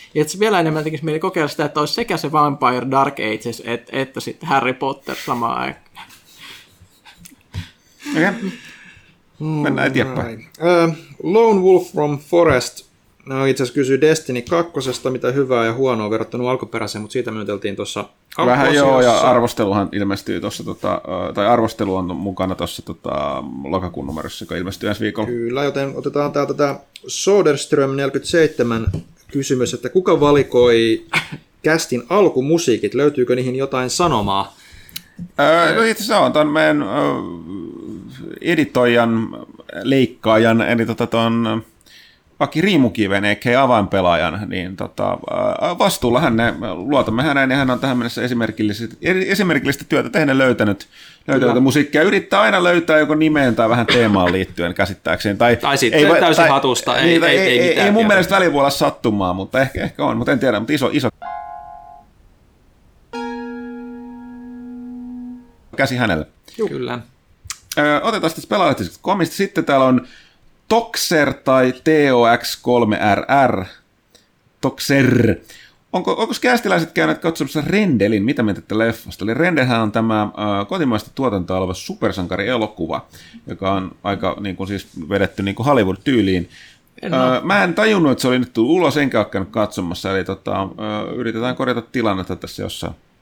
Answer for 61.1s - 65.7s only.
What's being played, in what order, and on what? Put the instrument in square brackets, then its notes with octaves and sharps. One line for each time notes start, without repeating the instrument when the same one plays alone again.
[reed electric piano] F5 F#5 G#5 C6
[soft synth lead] B3 [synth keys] A#4 G#5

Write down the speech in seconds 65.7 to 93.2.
käsi hänelle. Kyllä. Öö, otetaan sitten pelaajalehtisestä komista. Sitten täällä on Toxer tai TOX3RR. Toxer. Onko, onko kästiläiset käyneet katsomassa Rendelin? Mitä mieltä tästä leffasta? Eli Rendelhän on tämä äh, kotimaista tuotantoa oleva supersankari-elokuva, joka on aika niin kuin, siis vedetty niin kuin Hollywood-tyyliin. En Öö, mä en tajunnut, että se oli nyt tullut ulos, enkä ole käynyt katsomassa, eli tota, öö, yritetään korjata tilannetta tässä jossain